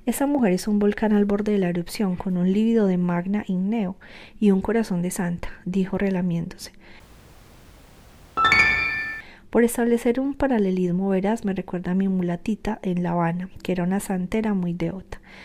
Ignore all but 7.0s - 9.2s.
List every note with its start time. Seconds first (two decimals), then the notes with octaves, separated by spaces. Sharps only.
8.37 E6
8.45 A6
8.52 C#7
8.59 D7